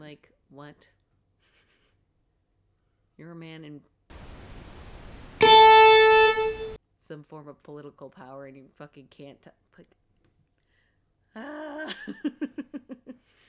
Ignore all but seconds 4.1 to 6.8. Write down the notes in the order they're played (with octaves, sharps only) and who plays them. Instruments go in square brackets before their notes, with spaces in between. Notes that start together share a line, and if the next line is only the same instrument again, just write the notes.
[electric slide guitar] A4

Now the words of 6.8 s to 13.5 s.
some form of political power and you fucking can't. T- like, ah!